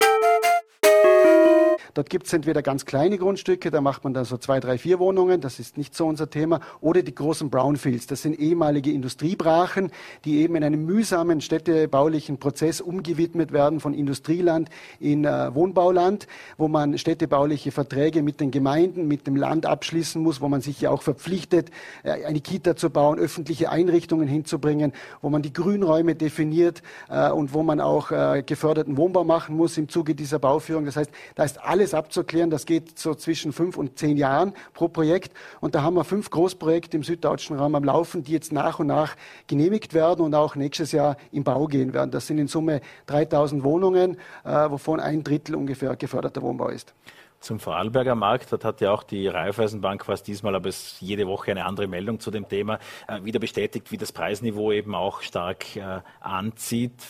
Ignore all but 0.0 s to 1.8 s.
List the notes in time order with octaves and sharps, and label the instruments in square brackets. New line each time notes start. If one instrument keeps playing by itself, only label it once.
[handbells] A4 [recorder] G5
[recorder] F5
F5
[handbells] G#4 [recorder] D#5
[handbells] F#4
E4
F4